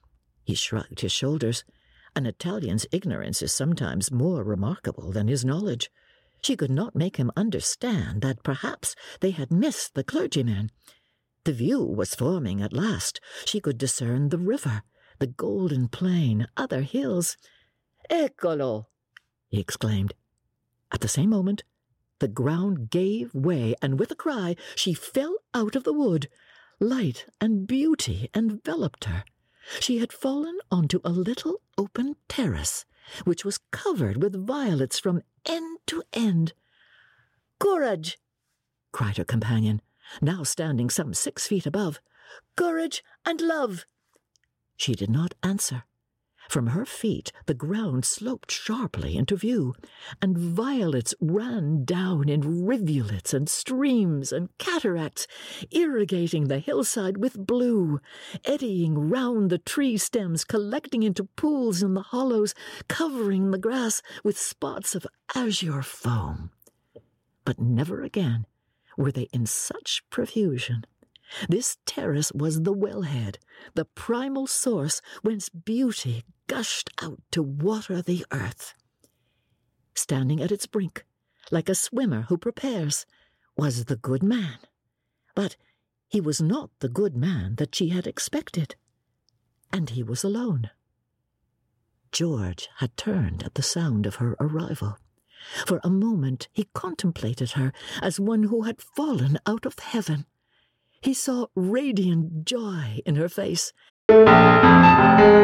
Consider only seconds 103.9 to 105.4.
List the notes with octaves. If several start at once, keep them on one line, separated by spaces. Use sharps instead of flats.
A3
A#1
F2
A5
F1
G#3